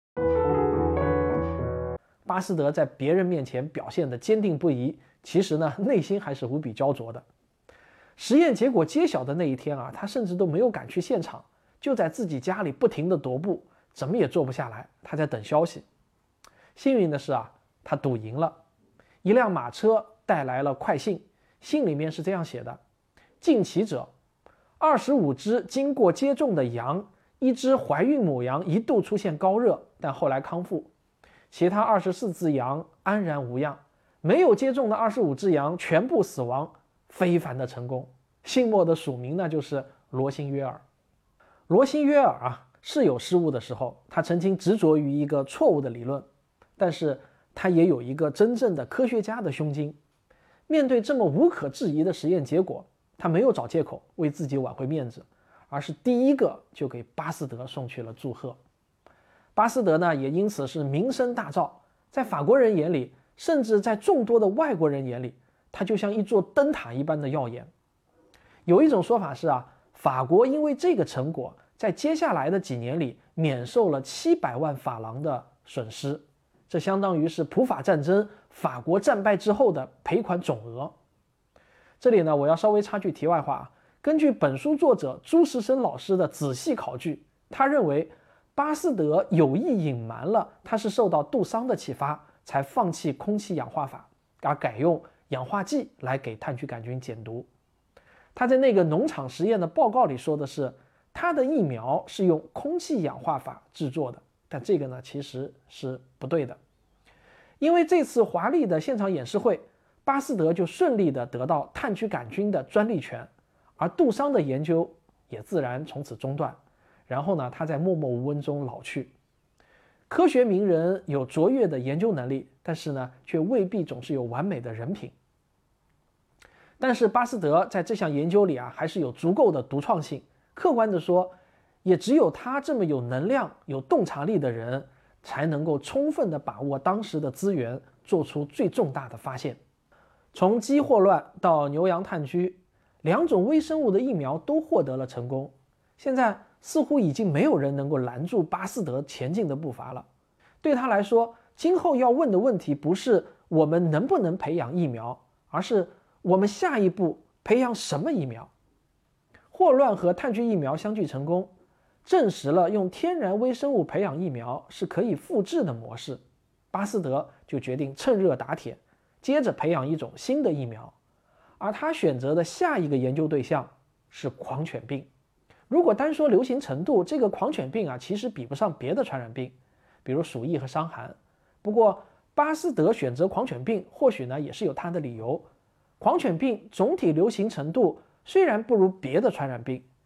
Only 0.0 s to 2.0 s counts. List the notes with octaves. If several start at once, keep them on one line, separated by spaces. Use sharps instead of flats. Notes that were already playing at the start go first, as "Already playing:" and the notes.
E2 B4
A4
D3 F#4
G#4
E2
C#5
D3 B4
E2 C#5
B2